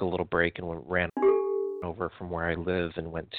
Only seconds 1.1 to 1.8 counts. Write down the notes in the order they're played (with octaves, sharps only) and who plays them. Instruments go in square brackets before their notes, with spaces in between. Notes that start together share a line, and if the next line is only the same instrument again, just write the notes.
[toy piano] D4
G4
A4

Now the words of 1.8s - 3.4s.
over from where I live and went